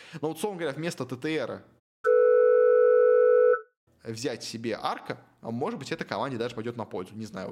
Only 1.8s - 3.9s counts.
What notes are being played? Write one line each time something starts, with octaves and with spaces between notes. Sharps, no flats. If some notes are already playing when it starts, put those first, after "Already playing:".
A4 B4